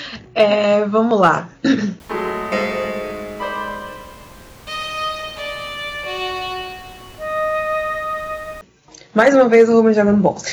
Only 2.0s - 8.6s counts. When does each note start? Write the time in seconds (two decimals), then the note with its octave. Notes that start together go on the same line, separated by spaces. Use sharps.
2.09 F#3 G#3 A3
2.52 G#2
3.40 C5 D5 B5
4.66 D#5
5.36 D5
6.05 F#4
7.19 D#5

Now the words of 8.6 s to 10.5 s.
Mais uma vez o Rubens jogando bom.